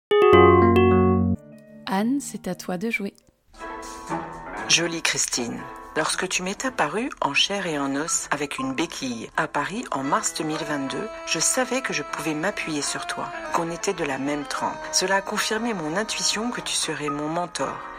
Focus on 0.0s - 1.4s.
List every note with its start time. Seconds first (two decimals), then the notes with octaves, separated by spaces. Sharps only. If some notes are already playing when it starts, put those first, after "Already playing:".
0.11 G#4
0.22 F#4
0.33 F#2 F4
0.62 A#3
0.76 F#4
0.91 F#3